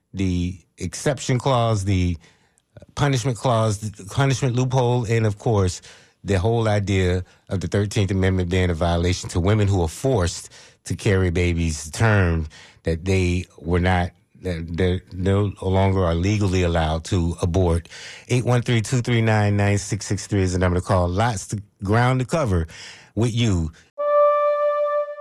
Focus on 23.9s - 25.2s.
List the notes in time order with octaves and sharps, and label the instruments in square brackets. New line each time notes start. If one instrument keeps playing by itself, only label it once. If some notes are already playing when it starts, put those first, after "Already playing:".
[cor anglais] D5